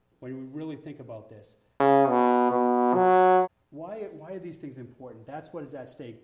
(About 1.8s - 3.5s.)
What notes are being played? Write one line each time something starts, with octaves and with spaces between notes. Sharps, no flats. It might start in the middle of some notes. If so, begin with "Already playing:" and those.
Already playing: C#3
B2
B2
F#3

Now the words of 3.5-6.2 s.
Why, why are these things important? That's what is at stake.